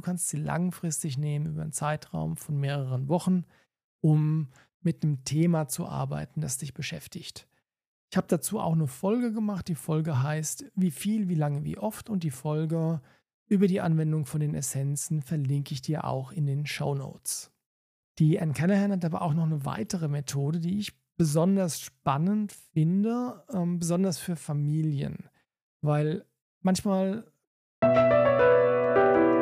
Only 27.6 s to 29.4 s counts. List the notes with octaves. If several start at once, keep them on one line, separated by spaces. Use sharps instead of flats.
B2 E5
E5
D5
C#5
B4
G4
E4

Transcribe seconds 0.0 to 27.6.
kannst sie langfristig nehmen über einen Zeitraum von mehreren Wochen, um mit einem Thema zu arbeiten, das dich beschäftigt. Ich habe dazu auch eine Folge gemacht. Die Folge heißt Wie viel, wie lange, wie oft und die Folge über die Anwendung von den Essenzen verlinke ich dir auch in den Show Notes. Die Anne Callahan hat aber auch noch eine weitere Methode, die ich besonders spannend finde, ähm, besonders für Familien, weil manchmal